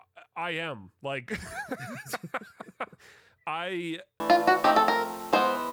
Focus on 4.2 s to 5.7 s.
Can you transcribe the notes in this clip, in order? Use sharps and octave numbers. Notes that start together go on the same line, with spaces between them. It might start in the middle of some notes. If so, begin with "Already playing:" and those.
Already playing: E3 A3 D4
F4
F#4
F3 A3 C4 D#4 G4
A4
A#4
E3 G#3 B3 C5